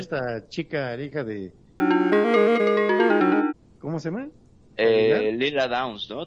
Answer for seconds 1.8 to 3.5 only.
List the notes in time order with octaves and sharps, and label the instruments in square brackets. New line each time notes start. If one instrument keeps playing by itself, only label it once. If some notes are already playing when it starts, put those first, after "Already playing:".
Already playing: [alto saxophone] F#3 [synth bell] D4 D#4 F4
[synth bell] F4
[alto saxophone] G#3 [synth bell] G#4
[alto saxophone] A#3
[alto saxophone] G#3 [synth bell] A#4
[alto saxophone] A#3
[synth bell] A#4
[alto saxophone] G#3
[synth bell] A#4
G#4
F#4
[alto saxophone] A#3 [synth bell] F4
[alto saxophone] G#3 [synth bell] D#4
[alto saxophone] F#3 [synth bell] D4
[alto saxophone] G#3 [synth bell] D#4